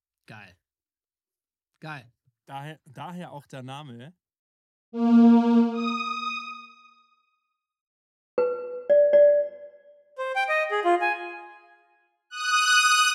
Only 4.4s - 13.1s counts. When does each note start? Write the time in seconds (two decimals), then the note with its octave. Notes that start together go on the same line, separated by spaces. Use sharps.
4.92 A#3
5.72 D#6
8.38 B4
8.90 D5
9.13 D5
10.18 C5
10.36 G5
10.49 D#5
10.71 G#4
10.85 F4
11.01 G#5
12.30 D#6 F#6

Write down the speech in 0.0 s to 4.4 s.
Geil. Geil. Daher, daher auch der Name